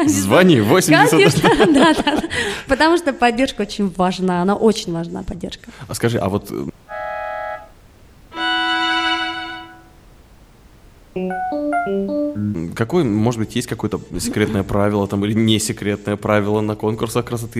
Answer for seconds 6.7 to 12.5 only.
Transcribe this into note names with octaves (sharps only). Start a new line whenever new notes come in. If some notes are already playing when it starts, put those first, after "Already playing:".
D#5 E5 F#5 G#5
E4 F#5
F#3
F#5
D4
F5
G3
D4
G#2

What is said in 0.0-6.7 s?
Звони, 80. Конечно, да, да, потому что поддержка очень важна, она очень важна, поддержка. А скажи, а вот